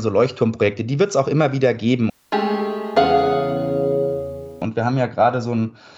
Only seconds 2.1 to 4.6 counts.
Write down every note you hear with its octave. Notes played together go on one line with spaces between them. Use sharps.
G#3 A3 G4
E2 C#3 G#4 F5 F#5